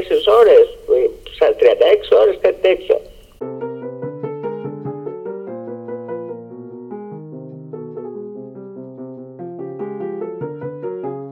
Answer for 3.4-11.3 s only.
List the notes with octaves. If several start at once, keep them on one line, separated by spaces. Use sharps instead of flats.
C3 A4
C3 A#4
C3 B4
D3 B4
D3 A4
G#3 A#4
D3 A4
D3 G#4
F#3 A4
G3 A#4
A#2 C5
A#2 B4
A#2 B4
F3 B4
A#2 A#4
B2
B2
G#3
D#3
C3
D#3
B2 A4
B2 A4
G#4
G#3
C3
G3
C3
C3
C3
F3
C#3 G4
G#3 G4
F3 G4
F#3 A4
D3 A#4
D3 B4
F#3 A#4
C#3 G#4